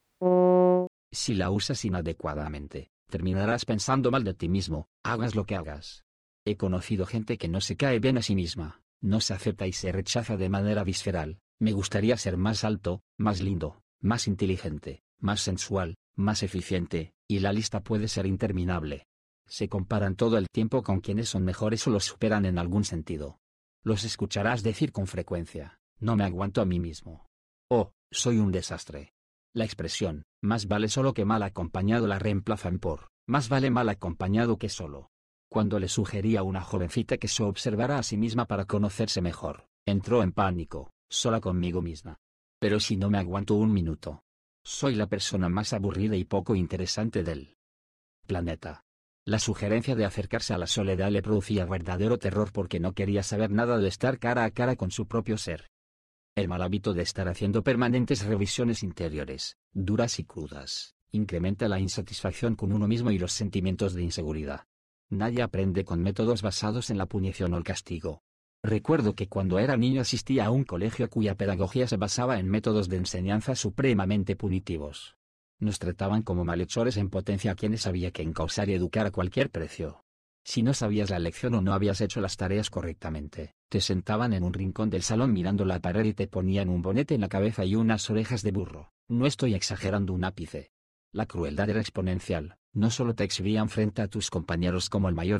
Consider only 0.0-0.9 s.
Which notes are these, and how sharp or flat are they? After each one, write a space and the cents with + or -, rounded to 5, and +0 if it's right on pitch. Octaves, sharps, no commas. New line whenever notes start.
F#3 -40